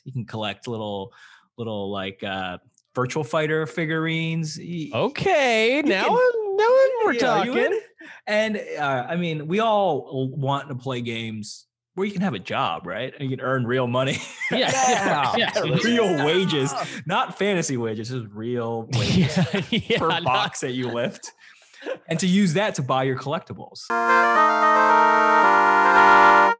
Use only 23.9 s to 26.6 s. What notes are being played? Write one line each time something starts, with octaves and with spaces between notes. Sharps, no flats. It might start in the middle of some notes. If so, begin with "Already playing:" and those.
Already playing: A#3 F4
C5
D5
A3 D#4 D#5
F5
D#5
C5
A#4
G3 D4 F4
C5
A#4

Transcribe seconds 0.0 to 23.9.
You can collect little little like uh Virtua Fighter figurines. You- Okay, now can- now we're Yeah, talking. And uh, I mean, we all want to play games where you can have a job, right? And you can earn real money. Yeah, Yeah. yeah, real wages, not fantasy wages, just real wages yeah, yeah, per not- box that you lift. And to use that to buy your collectibles.